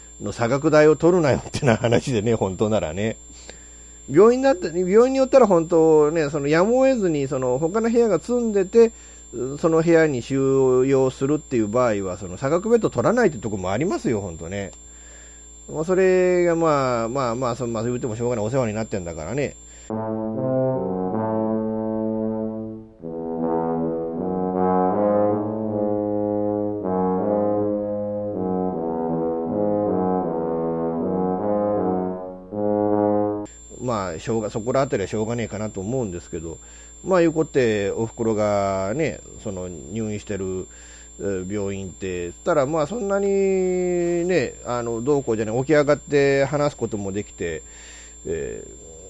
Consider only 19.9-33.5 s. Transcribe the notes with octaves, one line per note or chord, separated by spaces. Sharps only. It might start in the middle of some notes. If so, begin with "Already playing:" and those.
Already playing: A2
C3
F#2
A2
A2
E2
E2
E2
F#2
F#2
G#2
A2
G#2
F#2
G#2
G#2
F#2
E2
E2
G#2
F#2
E2
F#2
G#2
F#2
G#2
G#2